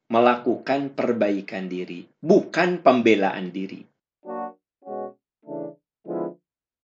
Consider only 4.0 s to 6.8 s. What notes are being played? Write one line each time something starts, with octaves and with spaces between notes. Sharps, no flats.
F#3 A#3 D4 F#4
B2 G#3 C#4 F#4
C#3 E3 A3 D4
D3 F3 G#3 B3 E4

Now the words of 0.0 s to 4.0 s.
Melakukan perbaikan diri, bukan pembelaan diri.